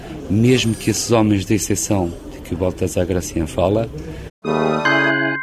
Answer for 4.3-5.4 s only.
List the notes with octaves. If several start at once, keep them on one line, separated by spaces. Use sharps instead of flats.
D#2 G3 A3 G#4 D#6
C#3 E4 G#5 C6 F#6 G6 C7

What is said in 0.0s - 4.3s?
mesmo que esses homens de exceção de que o Baltasar Gracian fala,